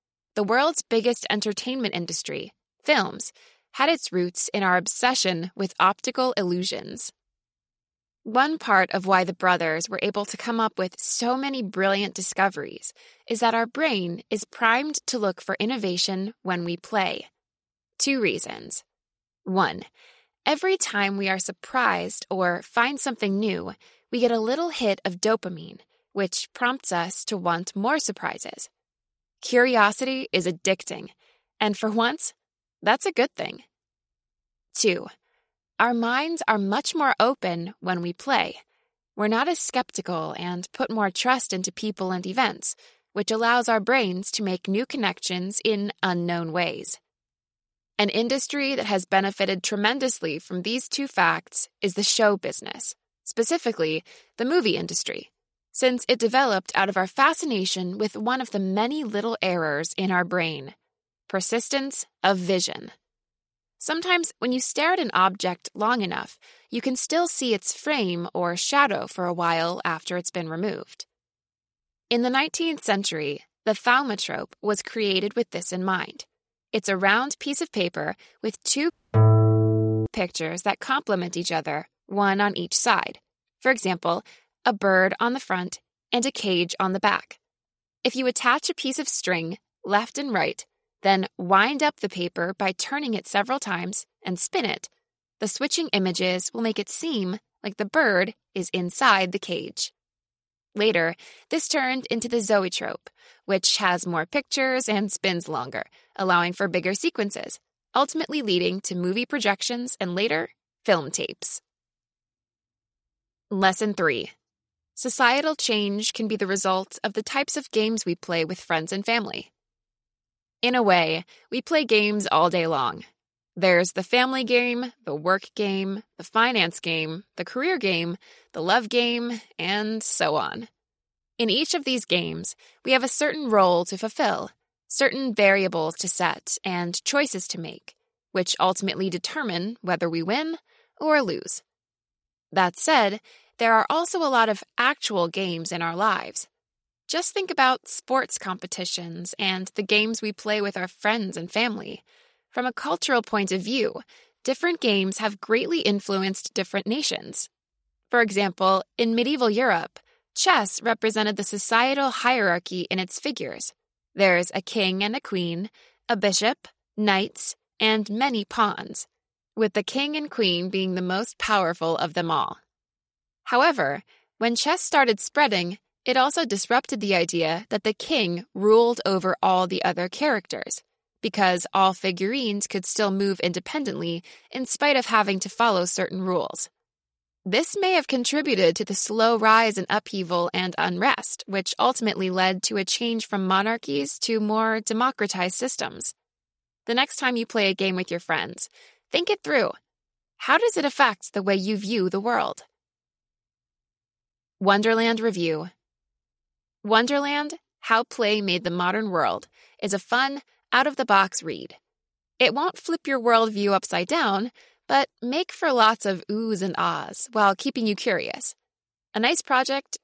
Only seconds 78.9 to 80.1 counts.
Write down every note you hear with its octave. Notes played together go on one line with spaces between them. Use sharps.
A2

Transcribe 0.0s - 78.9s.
The world's biggest entertainment industry, films, had its roots in our obsession with optical illusions. One part of why the brothers were able to come up with so many brilliant discoveries is that our brain is primed to look for innovation when we play. Two reasons. One, every time we are surprised or find something new, we get a little hit of dopamine, which prompts us to want more surprises. Curiosity is addicting, and for once, that's a good thing. 2. Our minds are much more open when we play. We're not as skeptical and put more trust into people and events, which allows our brains to make new connections in unknown ways. An industry that has benefited tremendously from these two facts is the show business, specifically the movie industry, since it developed out of our fascination with one of the many little errors in our brain persistence of vision. Sometimes, when you stare at an object long enough, you can still see its frame or shadow for a while after it's been removed. In the 19th century, the thaumatrope was created with this in mind. It's a round piece of paper with two